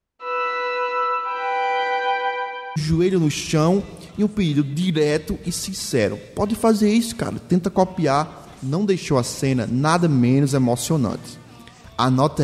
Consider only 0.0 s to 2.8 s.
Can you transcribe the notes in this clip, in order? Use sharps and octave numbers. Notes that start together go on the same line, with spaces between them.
B4 E6
B4 G5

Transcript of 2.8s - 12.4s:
joelho no chão e um pedido direto e sincero. Pode fazer isso, cara. Tenta copiar. Não deixou a cena nada menos emocionante. Anota